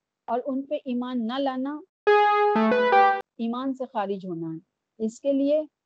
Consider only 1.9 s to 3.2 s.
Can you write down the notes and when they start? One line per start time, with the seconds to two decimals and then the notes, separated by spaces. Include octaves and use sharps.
2.07 G#4
2.55 A3
2.71 B4
2.92 G4